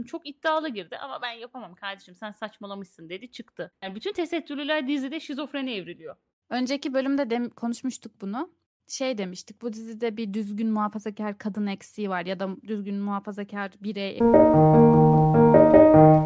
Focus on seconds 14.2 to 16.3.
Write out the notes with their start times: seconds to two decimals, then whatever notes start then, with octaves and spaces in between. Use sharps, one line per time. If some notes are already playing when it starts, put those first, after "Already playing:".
Already playing: A#3
14.34 D#4
14.54 D#3
14.73 A#3
14.93 D#3
15.13 D#3
15.34 A#3
15.54 D#4
15.74 D#4
15.94 D#3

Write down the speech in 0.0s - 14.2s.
Çok iddialı girdi ama ben yapamam kardeşim sen saçmalamışsın dedi çıktı. Yani bütün tesettürlüler dizide şizofreni evriliyor. Önceki bölümde de konuşmuştuk bunu şey demiştik bu dizide bir düzgün muhafazakar kadın eksiği var ya da düzgün muhafazakar birey